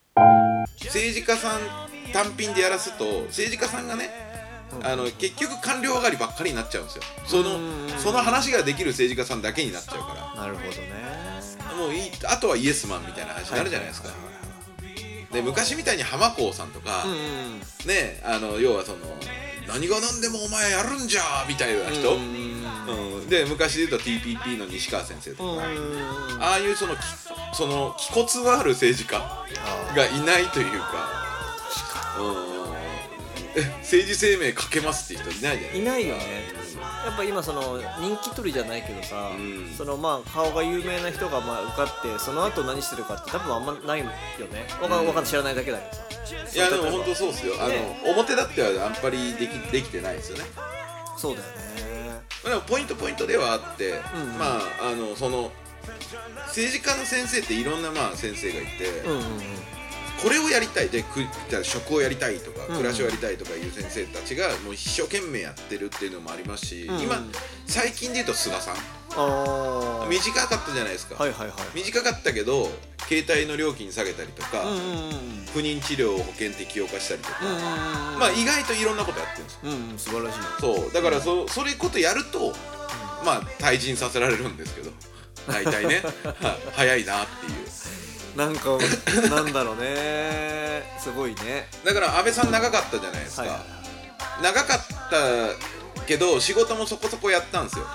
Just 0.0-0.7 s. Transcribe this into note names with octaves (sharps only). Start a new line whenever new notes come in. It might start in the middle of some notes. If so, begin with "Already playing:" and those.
A2 F5 G5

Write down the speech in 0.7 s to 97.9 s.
政治家さん単品でやらすと政治家さんがねあの結局官僚上がりばっかりになっちゃうんですよ。そのうん。その話ができる政治家さんだけになっちゃうかなるほどね。らもういいあとはイエスマンみたいな話になるじゃないですか。で昔みたいに浜子さんとか、うんうんねあの要はその何が何でもお前やるんじゃみたいな人、うんうんうん。で昔で言うと TPP の西川先生とか、ああいうそのきその気骨のある政治家がいないというか。うんえ政治生命かけますっていう人いないじゃないいないよね。やっぱ今その人気取りじゃないけどさ、うん。そのまあ顔が有名な人がまあ受かってその後何してるかって多分あんまないよね。わかわかん知らないだけだけどさ。いやでも本当そそうっすよ。あの、ね。表だってはあんまりできできてないですよね。そうだよねでもポイントポイントではあって、うんまああのその政治家の先生っていろんなまあ先生がいて、うんうんうん。これをやりたいでくじゃあ食をやりたいとかうん暮らしをやりたいとかいう先生たちがもう一生懸命やってるっていうのもありますし、うん今最近で言うと菅さん。短かったじゃないですか、はいはいはい。短かったけど携帯の料金下げたりとか、うんうんうん。不妊治療を保険適用化したりとか、うんうんうんまあ意外といろんなことやってるんですよ。うんうん素晴らしい。そう。だからそそれことやるとまあ退陣させられるんですけど。大体ね。は 早いなっていう。なんかなんだろうね。すごいね。だから安倍さん長かったじゃないですか、はいはい。長かったけど仕事もそこそこやったんですよ。